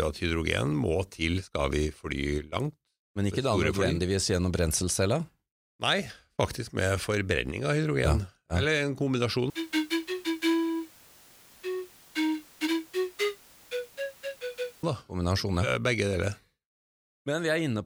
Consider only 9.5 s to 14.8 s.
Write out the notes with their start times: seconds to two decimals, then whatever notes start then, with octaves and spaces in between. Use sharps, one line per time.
9.56 E4
9.73 D#4
9.91 E4
10.08 F#4
10.25 E4
10.43 E4
11.64 F#4
12.16 D#4
12.61 D#4
12.68 E4
12.94 F#4
13.19 G#4
13.72 B4
13.98 C#5
14.24 C#5
14.41 B4
14.58 B4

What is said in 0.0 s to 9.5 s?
jo at hydrogen må til skal vi fly langt. Men ikke da nødvendigvis gjennom brenselcella. Nei, faktisk med forbrenning av hydrogen. Ja, ja. Eller en kombinasjon,